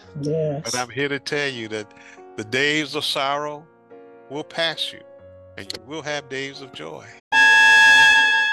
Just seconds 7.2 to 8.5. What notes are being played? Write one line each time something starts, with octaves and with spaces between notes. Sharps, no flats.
A5 G#6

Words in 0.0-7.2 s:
Yes. But I'm here to tell you that the days of sorrow will pass you, and you will have days of joy.